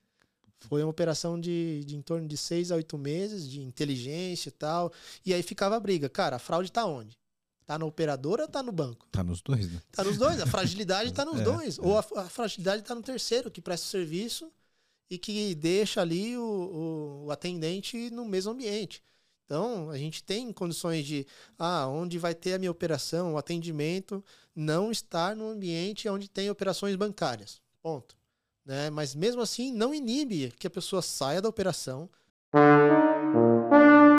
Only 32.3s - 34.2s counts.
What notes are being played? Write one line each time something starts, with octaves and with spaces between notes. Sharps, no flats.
D3
D#4
A#2
D4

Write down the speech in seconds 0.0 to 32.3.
Foi uma operação de, de em torno de seis a oito meses, de inteligência e tal. E aí ficava a briga. Cara, a fraude tá onde? Tá na operadora ou tá no banco? Tá nos dois, né? Tá nos dois. A fragilidade tá nos é, dois. É. Ou a, a, fragilidade tá no terceiro, que presta o serviço e que deixa ali o, o, o atendente no mesmo ambiente. Então, a gente tem condições de, ah, onde vai ter a minha operação, o atendimento, não estar no ambiente onde tem operações bancárias. Ponto. Né? Mas mesmo assim, não inibe que a pessoa saia da operação,